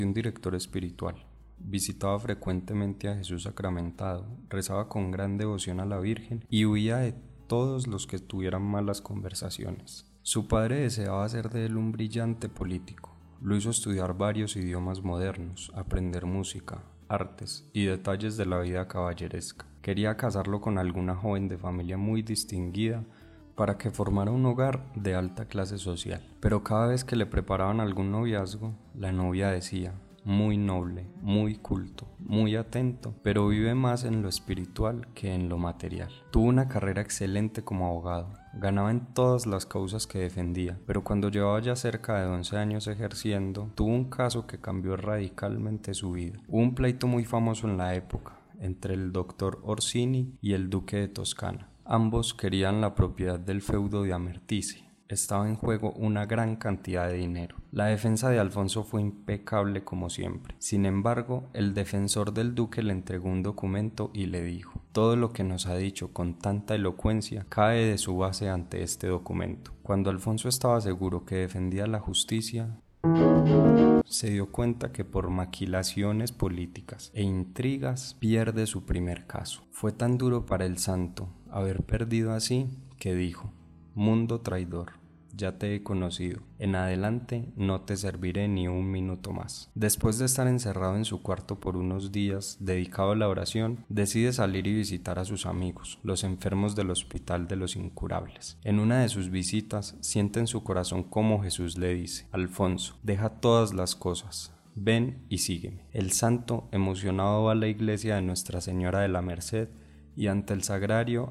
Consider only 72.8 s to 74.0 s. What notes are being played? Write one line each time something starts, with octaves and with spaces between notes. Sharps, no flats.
E3
B3 D#4 G#4 C#5
D#3
G#3 C#4 E4 G#4
A#3
D#4 F#4